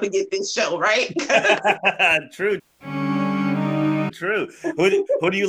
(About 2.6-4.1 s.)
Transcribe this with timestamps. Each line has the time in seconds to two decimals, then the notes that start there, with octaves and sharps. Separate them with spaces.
2.83 D3 G3 C#4
3.57 D#4